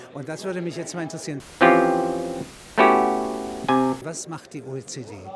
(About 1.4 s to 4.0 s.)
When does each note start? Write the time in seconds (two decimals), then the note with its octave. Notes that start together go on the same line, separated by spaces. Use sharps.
1.61 E3 F3 C4 C#4 F4 G4
2.78 A3 B3 C#4 E4 F#4 G4
3.69 C3 G#5